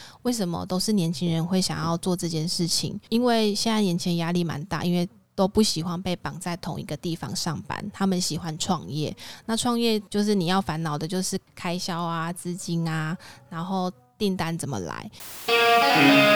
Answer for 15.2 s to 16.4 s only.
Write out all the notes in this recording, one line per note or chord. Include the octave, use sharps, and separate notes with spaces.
A#3
C#4
B3
D#3
C#3
G#3